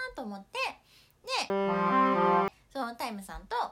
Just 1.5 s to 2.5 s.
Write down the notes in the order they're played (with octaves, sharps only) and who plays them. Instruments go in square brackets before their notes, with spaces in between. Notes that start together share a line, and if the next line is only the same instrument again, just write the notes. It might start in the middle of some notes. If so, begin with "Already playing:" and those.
Already playing: [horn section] G3
[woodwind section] F3
C4
F3